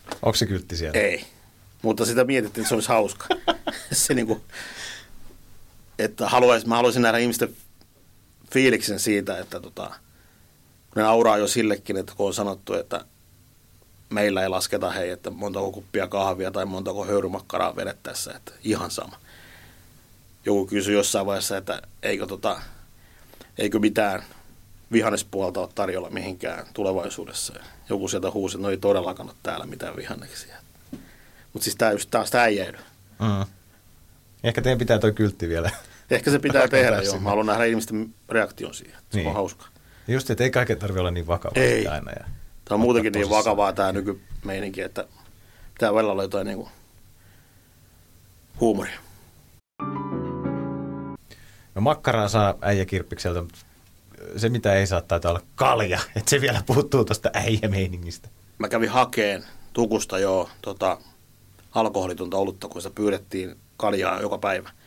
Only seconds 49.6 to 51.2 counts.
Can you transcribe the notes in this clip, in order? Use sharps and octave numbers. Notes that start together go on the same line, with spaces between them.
C#3 G3 D4 D6
B5
E2 C#3 F#3 B3 E4
C#3 E3 G3 C#4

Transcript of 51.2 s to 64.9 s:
No makkaraa saa äijäkirppikseltä, mutta se mitä ei saa taitaa olla kalja. Että se vielä puuttuu tuosta äijämeiningistä. Mä kävin hakeen Tukusta jo tota, alkoholitonta olutta, kun sitä pyydettiin kaljaa joka päivä.